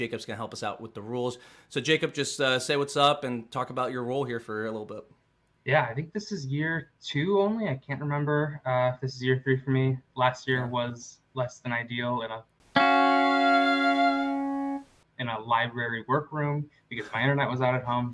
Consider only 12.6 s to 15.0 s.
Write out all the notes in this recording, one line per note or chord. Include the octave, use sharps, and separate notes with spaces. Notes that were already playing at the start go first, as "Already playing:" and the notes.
C#4 F#4 F5